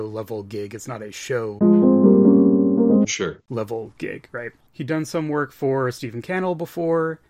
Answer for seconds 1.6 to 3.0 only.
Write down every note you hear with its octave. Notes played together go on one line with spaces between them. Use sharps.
F3 G#3
G#3 C4
G3 A#3
A#3 C#4
A#3
G#3 C4